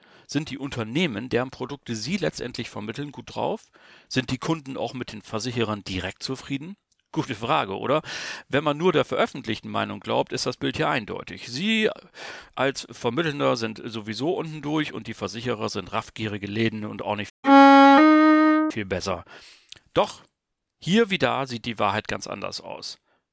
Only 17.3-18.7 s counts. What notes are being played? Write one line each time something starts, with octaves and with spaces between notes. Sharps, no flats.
C#4
D#4